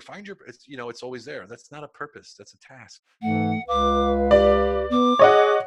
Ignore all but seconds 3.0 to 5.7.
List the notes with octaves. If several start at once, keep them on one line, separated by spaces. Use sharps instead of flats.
G#2 E3 A3 F#5
C#2 B4 F5 D6
G4 D5
B3 D6
G#4 C#5 D#5 F#5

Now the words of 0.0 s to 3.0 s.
Find your, it's, you know, it's always there. That's not a purpose. That's a task.